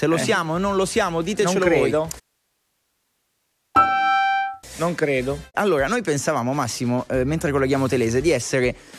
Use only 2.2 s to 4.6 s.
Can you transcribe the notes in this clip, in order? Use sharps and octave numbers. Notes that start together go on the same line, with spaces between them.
G5 E6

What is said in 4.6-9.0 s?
Non credo. Allora, noi pensavamo, Massimo, eh, mentre colleghiamo Telese, di essere